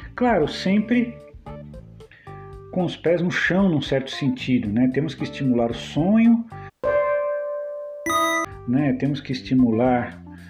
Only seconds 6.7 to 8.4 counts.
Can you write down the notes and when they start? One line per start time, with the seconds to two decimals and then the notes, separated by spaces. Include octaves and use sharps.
6.84 C5 D5
8.06 E4 D#6 B6